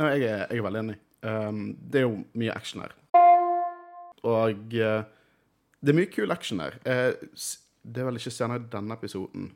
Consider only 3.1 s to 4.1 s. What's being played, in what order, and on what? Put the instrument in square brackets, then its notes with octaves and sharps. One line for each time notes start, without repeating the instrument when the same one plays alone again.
[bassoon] F4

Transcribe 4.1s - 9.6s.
Og uh, det er mye kul action her. Uh, det er vel ikke senere i denne episoden.